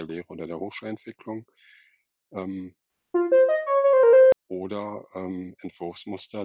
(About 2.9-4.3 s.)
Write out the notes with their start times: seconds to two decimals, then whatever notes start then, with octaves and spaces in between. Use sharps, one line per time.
3.14 F4
3.32 C5
3.49 D#5
3.66 C#5
3.84 C#5
3.93 C5
4.03 A#4
4.13 C5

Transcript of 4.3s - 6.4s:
oder ähm, Entwurfsmuster,